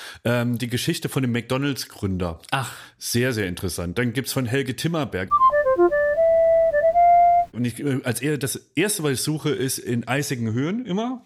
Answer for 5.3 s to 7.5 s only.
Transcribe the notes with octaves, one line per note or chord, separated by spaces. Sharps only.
D6
C6
D5
C5
F4
D5
E5
D5
E5
F5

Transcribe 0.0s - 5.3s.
ähm, die Geschichte von dem McDonalds-Gründer. Ach. Sehr, sehr interessant. Dann gibt's von Helge Timmerberg.